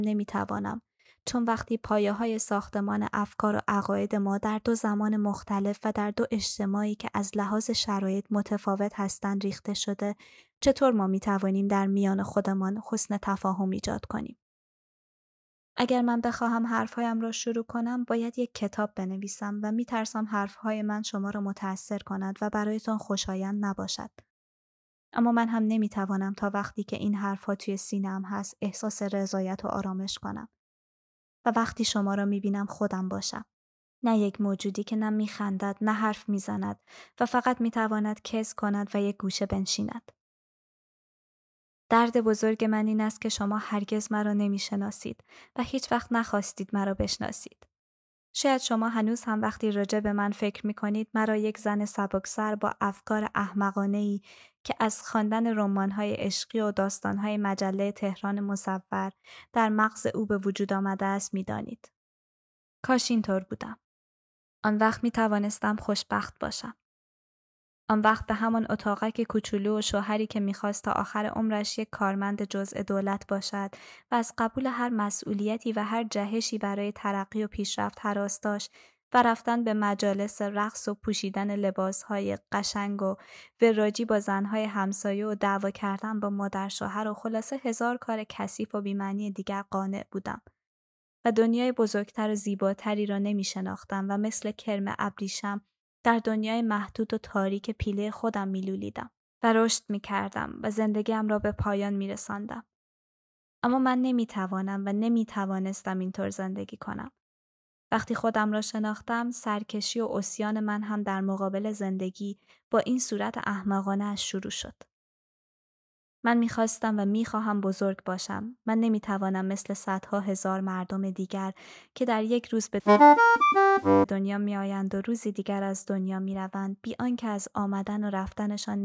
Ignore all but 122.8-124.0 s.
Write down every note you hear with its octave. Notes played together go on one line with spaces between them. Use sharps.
G#3
D4
A#4
D6
G4
G2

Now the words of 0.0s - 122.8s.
نمی توانم چون وقتی پایه های ساختمان افکار و عقاید ما در دو زمان مختلف و در دو اجتماعی که از لحاظ شرایط متفاوت هستند ریخته شده چطور ما می توانیم در میان خودمان حسن تفاهم ایجاد کنیم؟ اگر من بخواهم حرفهایم را شروع کنم باید یک کتاب بنویسم و میترسم حرفهای من شما را متأثر کند و برایتان خوشایند نباشد. اما من هم نمی‌توانم تا وقتی که این حرفها توی سینم هست احساس رضایت و آرامش کنم. و وقتی شما را می‌بینم خودم باشم. نه یک موجودی که نه میخندد نه حرف می‌زند و فقط می‌تواند کس کند و یک گوشه بنشیند. درد بزرگ من این است که شما هرگز مرا نمی‌شناسید و هیچ وقت نخواستید مرا بشناسید. شاید شما هنوز هم وقتی راجع به من فکر می کنید مرا یک زن سبکسر با افکار احمقانه ای که از خواندن رمان‌های عشقی و داستان‌های مجله تهران مصور در مغز او به وجود آمده است می‌دانید. کاش اینطور بودم. آن وقت می توانستم خوشبخت باشم. آن وقت به همان اتاقک کوچولو و شوهری که می‌خواست تا آخر عمرش یک کارمند جزء دولت باشد و از قبول هر مسئولیتی و هر جهشی برای ترقی و پیشرفت حراس داشت و رفتن به مجالس رقص و پوشیدن لباسهای قشنگ و وراجی با زنهای همسایه و دعوا کردن با مادر شوهر و خلاصه هزار کار کثیف و بیمعنی دیگر قانع بودم و دنیای بزرگتر و زیباتری را نمی شناختم و مثل کرم ابریشم در دنیای محدود و تاریک پیله خودم میلولیدم و رشد می کردم و زندگیم را به پایان می رساندم. اما من نمی توانم و نمی توانستم اینطور زندگی کنم. وقتی خودم را شناختم سرکشی و اسیان من هم در مقابل زندگی با این صورت احمقانه از شروع شد. من می‌خواستم و می‌خواهم بزرگ باشم. من نمی‌توانم مثل صدها هزار مردم دیگر که در یک روز به